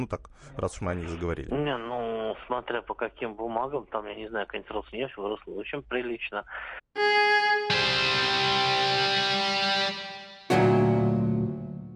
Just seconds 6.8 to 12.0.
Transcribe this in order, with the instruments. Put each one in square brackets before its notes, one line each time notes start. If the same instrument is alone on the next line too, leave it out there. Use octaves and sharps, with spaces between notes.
[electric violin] G#4
[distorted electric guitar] G3 C5
[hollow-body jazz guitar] D2 G2 A#2 F#3 D4 F#4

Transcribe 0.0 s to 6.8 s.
Ну так, раз уж мы о них заговорили. Не, ну, смотря по каким бумагам, там, я не знаю, какая-нибудь Роснефть выросла очень прилично.